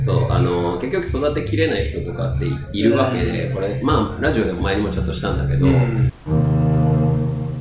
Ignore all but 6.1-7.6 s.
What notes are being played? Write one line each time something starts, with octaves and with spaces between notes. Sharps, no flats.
D#2 C3